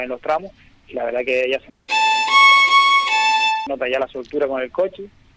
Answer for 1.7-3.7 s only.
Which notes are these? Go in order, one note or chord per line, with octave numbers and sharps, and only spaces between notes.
A5
C#6
C#6
A5